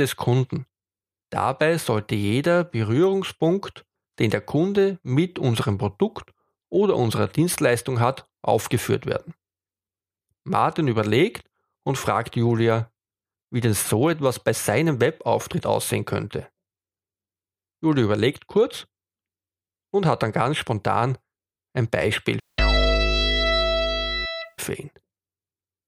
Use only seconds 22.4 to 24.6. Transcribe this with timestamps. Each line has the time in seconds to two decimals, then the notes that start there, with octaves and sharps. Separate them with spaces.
22.59 G#1 E5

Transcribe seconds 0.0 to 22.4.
des Kunden. Dabei sollte jeder Berührungspunkt, den der Kunde mit unserem Produkt oder unserer Dienstleistung hat, aufgeführt werden. Martin überlegt und fragt Julia, wie denn so etwas bei seinem Webauftritt aussehen könnte. Julia überlegt kurz und hat dann ganz spontan ein Beispiel